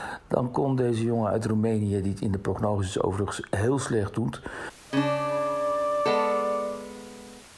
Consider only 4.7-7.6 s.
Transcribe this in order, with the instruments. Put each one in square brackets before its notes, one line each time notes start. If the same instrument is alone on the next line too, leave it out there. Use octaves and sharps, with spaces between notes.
[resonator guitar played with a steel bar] C#3 D4 [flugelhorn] D5
[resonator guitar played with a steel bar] G#3 B3 A4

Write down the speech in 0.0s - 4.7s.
dan kon deze jongen uit Roemenië, die het in de prognoses overigens heel slecht doet,